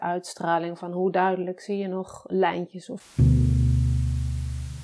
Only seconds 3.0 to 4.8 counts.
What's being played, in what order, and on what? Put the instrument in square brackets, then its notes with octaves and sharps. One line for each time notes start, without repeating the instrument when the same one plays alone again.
[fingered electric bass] D2 B2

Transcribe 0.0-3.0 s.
uitstraling van hoe duidelijk zie je nog lijntjes of